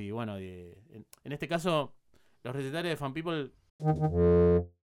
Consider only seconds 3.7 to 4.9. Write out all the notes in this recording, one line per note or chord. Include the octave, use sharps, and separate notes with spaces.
D#3
E2
D#3
F2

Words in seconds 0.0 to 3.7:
y bueno, de- en, en este caso, los recetarios de Fan People